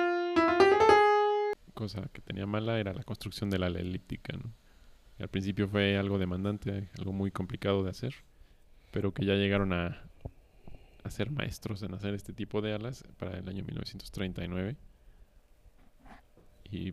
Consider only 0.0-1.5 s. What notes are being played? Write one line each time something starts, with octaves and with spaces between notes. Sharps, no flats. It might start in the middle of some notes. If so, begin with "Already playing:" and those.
Already playing: F4
E4
F4
G4
G#4
A4
G#4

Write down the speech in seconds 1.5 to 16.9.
cosa que tenía mala era la construcción de la elíptica, ¿no? Al principio fue algo demandante, algo muy complicado de hacer, pero que ya llegaron a, a ser maestros en hacer este tipo de alas para el año 1939. Y